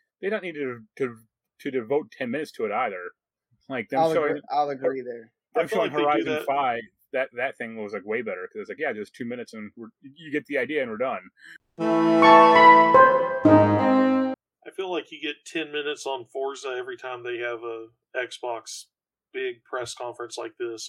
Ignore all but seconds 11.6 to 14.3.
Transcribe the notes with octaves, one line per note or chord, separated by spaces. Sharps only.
E3 A3
A5 C#6
B5
C5
G#2 D#4
C4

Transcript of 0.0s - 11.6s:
they don't need to to to devote ten minutes to it either. Like them I'll showing agree, I'll agree there. I'm feel showing like they do Horizon Five. That that thing was like way better because it's like yeah, just two minutes and we're, you get the idea and we're done.